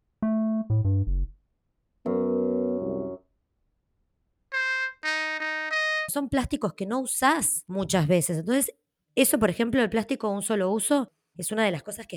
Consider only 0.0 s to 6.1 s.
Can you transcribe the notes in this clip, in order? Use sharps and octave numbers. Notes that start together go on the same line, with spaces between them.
A3
A2
G2
F#1
F#2 B3
C2
C5
D#4
D#4
D#5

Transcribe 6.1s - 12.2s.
son plásticos que no usás muchas veces. Entonces, eso, por ejemplo, el plástico de un solo uso, es una de las cosas que